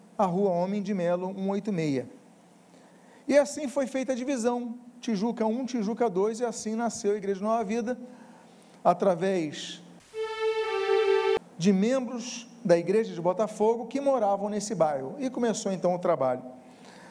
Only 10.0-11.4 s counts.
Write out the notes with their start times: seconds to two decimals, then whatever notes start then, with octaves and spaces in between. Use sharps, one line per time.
10.12 A4
10.60 G4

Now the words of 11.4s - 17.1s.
de membros da Igreja de Botafogo que moravam nesse bairro. E começou então o trabalho.